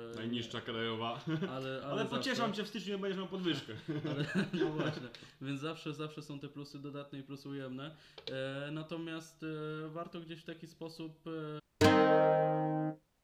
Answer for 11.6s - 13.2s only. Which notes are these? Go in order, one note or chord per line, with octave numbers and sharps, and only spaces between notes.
D#3 C4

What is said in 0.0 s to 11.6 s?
Najniższa krajowa. Ale, ale, Ale pocieszam cię, w styczniu będziesz miał podwyżkę. Ale, no właśnie, więc zawsze, zawsze są te plusy dodatnie i plusy ujemne. E, natomiast e, warto gdzieś w taki sposób